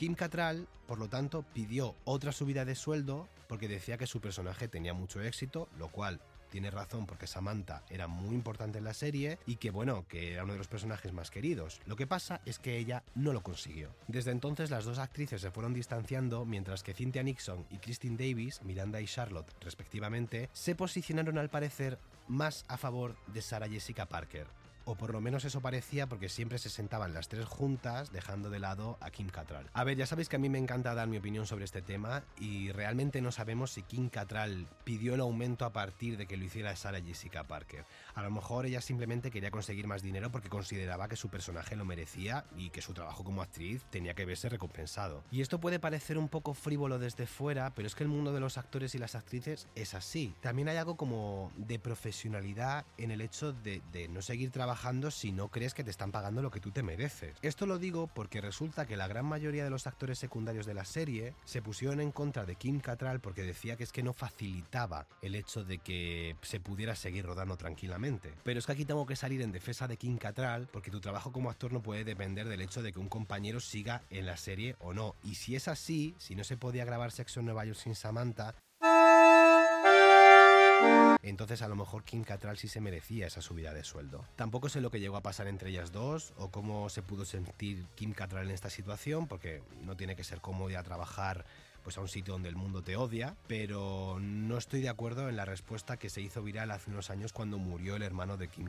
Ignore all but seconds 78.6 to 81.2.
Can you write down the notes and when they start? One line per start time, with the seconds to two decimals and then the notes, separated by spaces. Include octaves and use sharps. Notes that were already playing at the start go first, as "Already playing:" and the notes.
78.83 E4 A5 E6
79.84 G4 D5 F5 G5
80.82 A#3 D4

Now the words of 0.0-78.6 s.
Kim Cattrall, por lo tanto, pidió otra subida de sueldo porque decía que su personaje tenía mucho éxito, lo cual tiene razón porque Samantha era muy importante en la serie y que bueno, que era uno de los personajes más queridos. Lo que pasa es que ella no lo consiguió. Desde entonces las dos actrices se fueron distanciando mientras que Cynthia Nixon y Christine Davis, Miranda y Charlotte respectivamente, se posicionaron al parecer más a favor de Sarah Jessica Parker o por lo menos eso parecía porque siempre se sentaban las tres juntas dejando de lado a Kim Cattrall. A ver, ya sabéis que a mí me encanta dar mi opinión sobre este tema y realmente no sabemos si Kim Cattrall pidió el aumento a partir de que lo hiciera Sarah Jessica Parker. A lo mejor ella simplemente quería conseguir más dinero porque consideraba que su personaje lo merecía y que su trabajo como actriz tenía que verse recompensado. Y esto puede parecer un poco frívolo desde fuera, pero es que el mundo de los actores y las actrices es así. También hay algo como de profesionalidad en el hecho de, de no seguir trabajando si no crees que te están pagando lo que tú te mereces. Esto lo digo porque resulta que la gran mayoría de los actores secundarios de la serie se pusieron en contra de Kim Cattrall porque decía que es que no facilitaba el hecho de que se pudiera seguir rodando tranquilamente. Pero es que aquí tengo que salir en defensa de Kim Cattrall porque tu trabajo como actor no puede depender del hecho de que un compañero siga en la serie o no. Y si es así, si no se podía grabar Sexo en Nueva York sin Samantha,